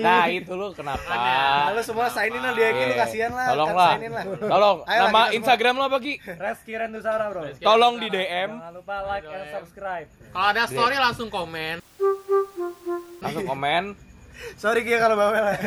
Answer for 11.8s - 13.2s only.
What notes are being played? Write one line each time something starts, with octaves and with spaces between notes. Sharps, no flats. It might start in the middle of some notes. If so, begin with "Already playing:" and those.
G4
G4
F4
F4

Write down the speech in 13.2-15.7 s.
langsung komen. Sorry Kia kalau bawel.